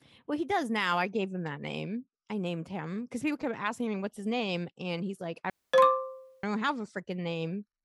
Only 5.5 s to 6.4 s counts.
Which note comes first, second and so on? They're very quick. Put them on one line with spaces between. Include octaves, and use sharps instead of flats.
C5 C6 D6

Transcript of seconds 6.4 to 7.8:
don't have a freaking name